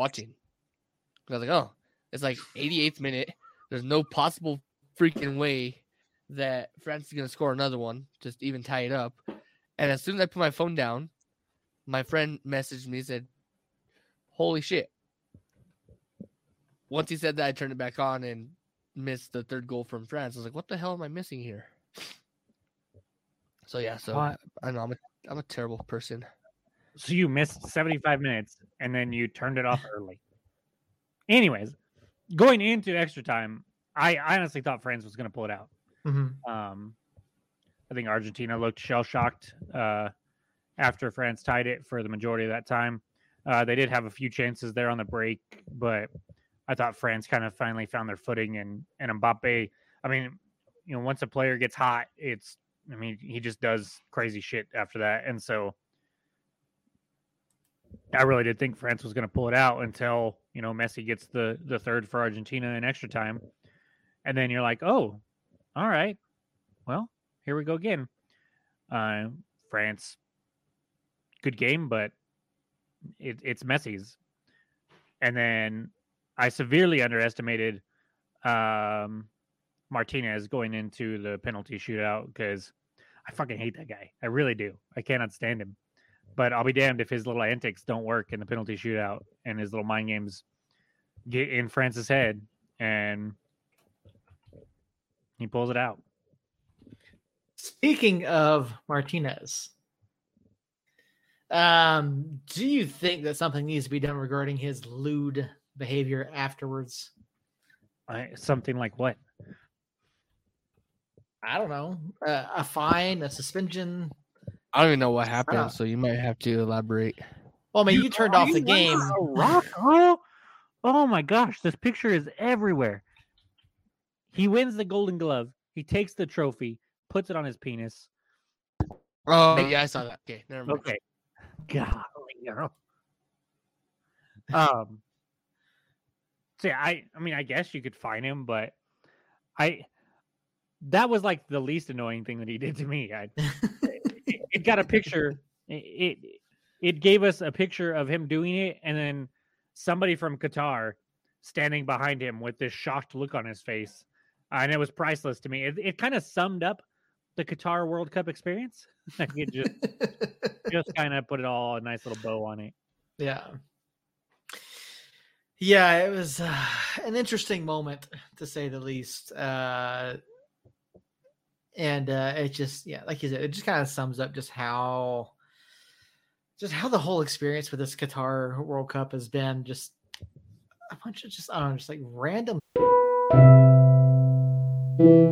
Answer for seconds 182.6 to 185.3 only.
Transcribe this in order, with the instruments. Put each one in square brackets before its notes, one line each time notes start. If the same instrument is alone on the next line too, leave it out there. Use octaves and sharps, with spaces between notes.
[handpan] B4
C3 E5
[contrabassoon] E3